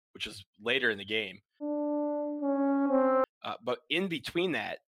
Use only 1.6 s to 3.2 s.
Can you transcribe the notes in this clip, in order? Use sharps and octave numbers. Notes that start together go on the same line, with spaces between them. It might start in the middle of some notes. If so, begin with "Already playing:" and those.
Already playing: D4
C#4
C4